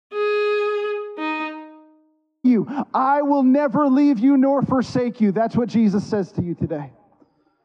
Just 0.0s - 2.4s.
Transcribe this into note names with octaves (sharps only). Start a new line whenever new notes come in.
G#4
D#4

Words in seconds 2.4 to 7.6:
you, I will never leave you nor forsake you. That's what Jesus says to you today.